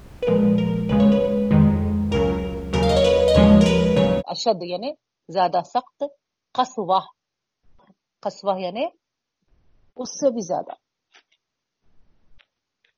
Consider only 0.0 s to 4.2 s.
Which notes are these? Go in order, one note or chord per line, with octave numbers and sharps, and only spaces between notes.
B4
A#2 F3 G#3 A#4
A#4
D#2 C#3 G#3 B4
C#5
B4
F2 D#3 G#3
C#2 C#3 F#3 A#4
D#2 C#3 F#3 A#4
F5
D#5
C#5
B4
D#5
D#2 C#3 F3 G#3 C#5
A#4
B4
D#2 C#3 F#3 C#5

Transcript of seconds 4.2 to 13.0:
اشد یعنی زیادہ سخت، قصوہ. قصوہ یعنی اس سے بھی زیادہ.